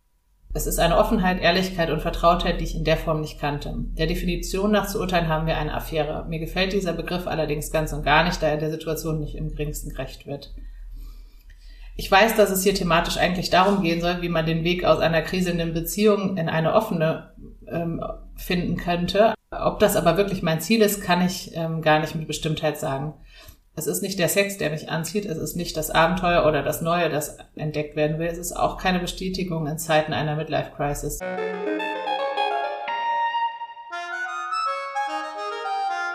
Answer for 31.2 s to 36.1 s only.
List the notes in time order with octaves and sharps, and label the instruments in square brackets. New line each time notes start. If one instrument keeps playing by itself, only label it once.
[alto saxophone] F#3
A4
G#4
D#4
A5
C5
G#5
C#5
G#5
F5
D5
[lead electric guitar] A#5
[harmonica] F4
F#5
D#6
E6
C#5
G#5
D#4
D#5
G#4
A#4
G5
F4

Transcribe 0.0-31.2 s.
Es ist eine Offenheit, Ehrlichkeit und Vertrautheit, die ich in der Form nicht kannte. Der Definition nach zu urteilen haben wir eine Affäre. Mir gefällt dieser Begriff allerdings ganz und gar nicht, da er der Situation nicht im geringsten gerecht wird. Ich weiß, dass es hier thematisch eigentlich darum gehen soll, wie man den Weg aus einer kriselnden Beziehung in eine offene ähm, finden könnte. Ob das aber wirklich mein Ziel ist, kann ich ähm, gar nicht mit Bestimmtheit sagen. Es ist nicht der Sex, der mich anzieht, es ist nicht das Abenteuer oder das Neue, das entdeckt werden will. Es ist auch keine Bestätigung in Zeiten einer Midlife-Crisis.